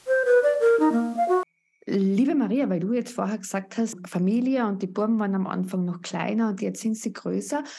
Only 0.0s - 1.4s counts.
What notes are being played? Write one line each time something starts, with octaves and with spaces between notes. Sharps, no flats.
C5
B4
D5
A#4
D#4
A#3
F5
F#4